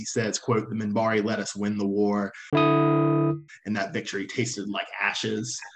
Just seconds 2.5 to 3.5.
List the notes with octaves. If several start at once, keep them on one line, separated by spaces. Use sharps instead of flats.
D3 E4 D#6